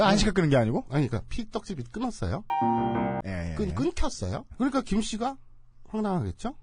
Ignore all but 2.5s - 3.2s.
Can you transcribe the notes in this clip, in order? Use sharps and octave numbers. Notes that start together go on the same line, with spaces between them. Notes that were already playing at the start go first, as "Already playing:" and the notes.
Already playing: G5 A#5
A#2
C2
C2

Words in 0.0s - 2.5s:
안 씨가 끊은 게 아니고? 아니 그러니까 피떡집이 끊었어요.